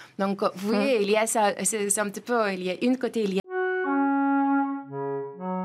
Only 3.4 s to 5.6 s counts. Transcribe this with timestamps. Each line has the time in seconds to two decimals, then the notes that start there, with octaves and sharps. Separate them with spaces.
3.47 F#4
3.85 C#4
4.84 C#3
5.36 F#3